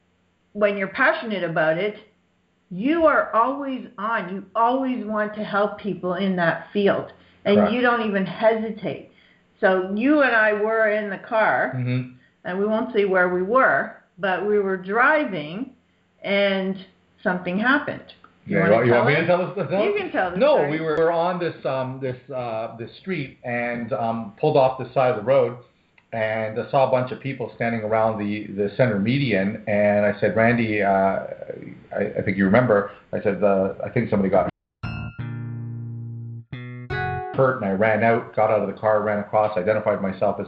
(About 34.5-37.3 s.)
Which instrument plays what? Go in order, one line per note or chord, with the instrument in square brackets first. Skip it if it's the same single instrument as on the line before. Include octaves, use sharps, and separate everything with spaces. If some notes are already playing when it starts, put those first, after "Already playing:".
[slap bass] D1 A1 D#2 [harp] F6 E7
[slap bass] A#2 D3
B2
[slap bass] F1 A2 [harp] F#4 G#4 B6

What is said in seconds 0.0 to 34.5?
when you're passionate about it, you are always on. You always want to help people in that field. And Correct. you don't even hesitate. So you and I were in the car, hmm and we won't say where we were, but we were driving, and something happened. Yeah, wanna you, want me to tell us the tell You can tell the No, story. we were, we were on this um, this uh, this street and um, pulled off the side of the road, and I saw a bunch of people standing around the the center median, and I said, Randy, uh, I, I think you remember, I said, uh, I think somebody got